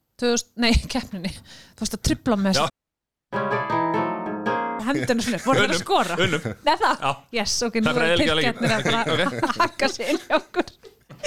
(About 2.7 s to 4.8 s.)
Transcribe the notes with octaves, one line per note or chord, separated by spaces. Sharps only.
C#3 G3 G#3 C#4
E4 G#4 A4 D5
E3 D#4
F3 F#3 A3 A4
G#2
A#3 C#4 G#4 C5